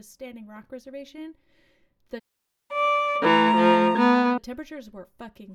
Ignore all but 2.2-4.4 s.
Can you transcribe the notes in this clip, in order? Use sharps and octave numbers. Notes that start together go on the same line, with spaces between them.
D5
E3 A3 A#5
F3
B3